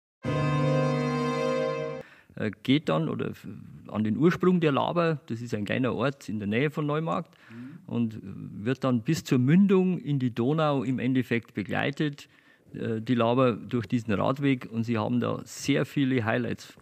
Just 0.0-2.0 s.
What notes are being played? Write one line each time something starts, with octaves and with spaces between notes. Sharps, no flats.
D2 D3 D#3 B3 C4 C5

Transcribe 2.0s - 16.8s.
Äh, geht dann oder an den Ursprung der Laber, das ist ein kleiner Ort in der Nähe von Neumarkt mhm. und wird dann bis zur Mündung in die Donau im Endeffekt begleitet, äh, die Laber durch diesen Radweg und sie haben da sehr viele Highlights.